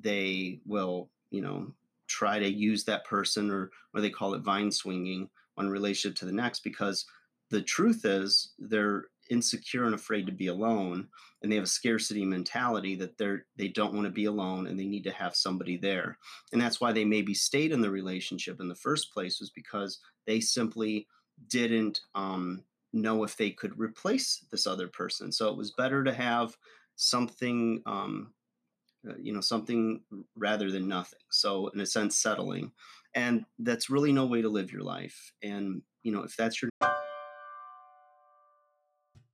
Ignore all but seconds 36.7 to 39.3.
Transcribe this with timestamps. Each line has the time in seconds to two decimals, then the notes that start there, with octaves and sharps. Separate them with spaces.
36.81 D5 F#5 C6 D6 F#6 G6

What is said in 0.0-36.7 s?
they will, you know, try to use that person or or they call it vine swinging one relationship to the next because the truth is they're insecure and afraid to be alone and they have a scarcity mentality that they're they don't want to be alone and they need to have somebody there. And that's why they maybe stayed in the relationship in the first place was because they simply didn't um, know if they could replace this other person. So it was better to have something um, uh, you know something rather than nothing. So in a sense settling. And that's really no way to live your life. And you know if that's your